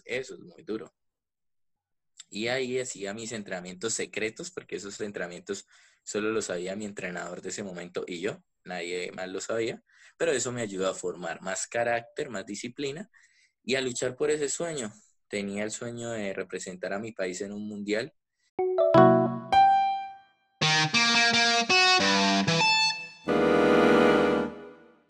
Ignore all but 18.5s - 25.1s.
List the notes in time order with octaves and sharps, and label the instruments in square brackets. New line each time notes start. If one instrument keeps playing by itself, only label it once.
[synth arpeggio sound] F#4
D5 E5
[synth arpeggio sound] C3 F#3 A#3 [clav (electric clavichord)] E4 F#4
[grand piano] G5
[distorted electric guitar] D#3
A#3
A#3
A#3
F#4
G2
E3
A5
[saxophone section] D#2 E3 G#3 A#3 B3 D4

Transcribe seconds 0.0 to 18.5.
Eso es muy duro. Y ahí hacía mis entrenamientos secretos, porque esos entrenamientos solo los sabía mi entrenador de ese momento y yo nadie más lo sabía, pero eso me ayudó a formar más carácter, más disciplina y a luchar por ese sueño. Tenía el sueño de representar a mi país en un mundial,